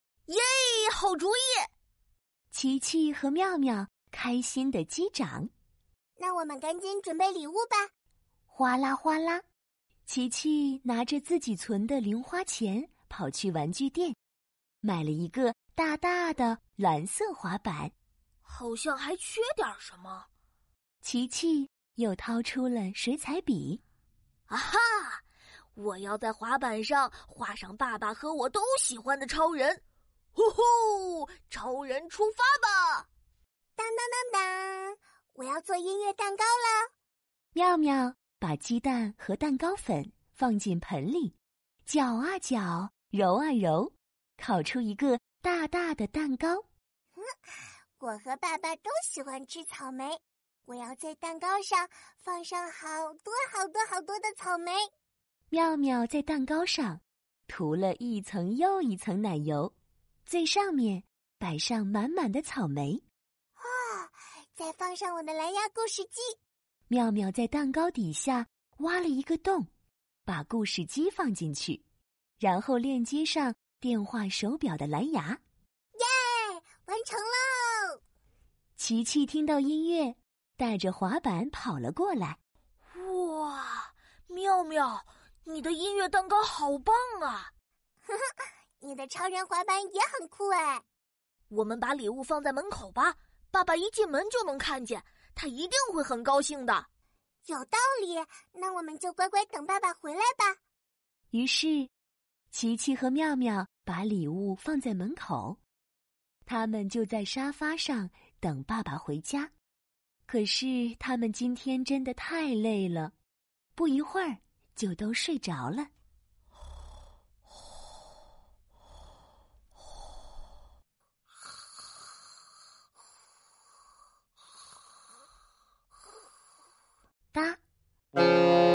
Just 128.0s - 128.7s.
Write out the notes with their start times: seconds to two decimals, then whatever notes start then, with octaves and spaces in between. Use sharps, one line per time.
128.16 C#3 F3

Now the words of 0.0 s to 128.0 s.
耶，好主意！琪琪和妙妙开心的击掌。那我们赶紧准备礼物吧！哗啦哗啦，琪琪拿着自己存的零花钱跑去玩具店，买了一个大大的蓝色滑板。好像还缺点什么。琪琪又掏出了水彩笔。啊哈！我要在滑板上画上爸爸和我都喜欢的超人。呼呼！超人出发吧！当当当当！我要做音乐蛋糕了。妙妙把鸡蛋和蛋糕粉放进盆里，搅啊搅，揉啊揉，烤出一个大大的蛋糕。嗯，我和爸爸都喜欢吃草莓，我要在蛋糕上放上好多好多好多的草莓。妙妙在蛋糕上涂了一层又一层奶油，最上面摆上满满的草莓。啊！再放上我的蓝牙故事机。妙妙在蛋糕底下挖了一个洞，把故事机放进去，然后链接上电话手表的蓝牙。耶！完成喽！琪琪听到音乐，带着滑板跑了过来。哇！妙妙，你的音乐蛋糕好棒啊！呵呵，你的超人滑板也很酷哎。我们把礼物放在门口吧。爸爸一进门就能看见，他一定会很高兴的。有道理，那我们就乖乖等爸爸回来吧。于是，琪琪和妙妙把礼物放在门口，他们就在沙发上等爸爸回家。可是，他们今天真的太累了，不一会儿就都睡着了。哒，